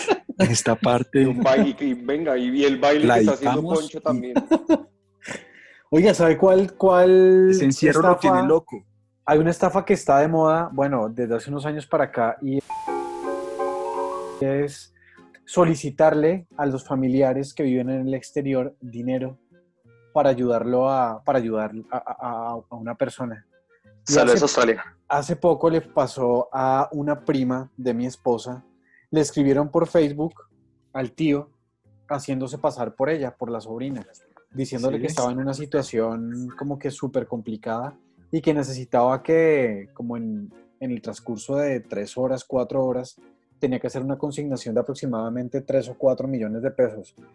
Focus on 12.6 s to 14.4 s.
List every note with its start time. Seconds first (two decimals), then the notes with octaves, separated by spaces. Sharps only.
12.70 A5
12.87 C#4 F4 G#4 B4 G#5
13.23 C#4 F#4 A4 C#5
13.58 C#4 F#4 A4 C#5 G5
13.67 G#5
13.76 A5
13.85 A#5
13.94 C#4 F#4 A4 C#5 B5
14.12 C#6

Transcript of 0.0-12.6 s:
Esta y parte un baile, y venga, y, y el baile La que está haciendo Poncho y- también. Oiga, ¿sabe cuál, cuál ese encierro lo estafa- tiene loco. Hay una estafa que está de moda, bueno, desde hace unos años para acá, y